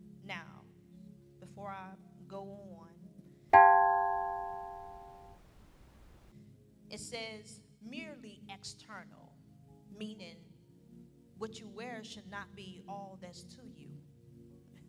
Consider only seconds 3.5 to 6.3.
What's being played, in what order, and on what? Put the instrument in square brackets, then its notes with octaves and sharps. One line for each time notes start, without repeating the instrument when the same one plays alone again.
[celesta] G4 F5 G5 A5 C6 G#6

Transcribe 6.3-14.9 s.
it says merely external, meaning what you wear should not be all that's to you.